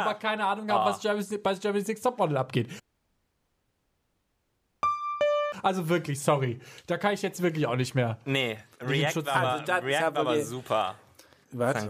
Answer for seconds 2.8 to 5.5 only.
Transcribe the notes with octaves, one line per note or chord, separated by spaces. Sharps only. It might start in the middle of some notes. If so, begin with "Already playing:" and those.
D6
D5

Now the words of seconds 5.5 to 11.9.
Also wirklich, sorry. Da kann ich jetzt wirklich auch nicht mehr. Nee, React war, aber, Also das ist React aber war aber super. Was?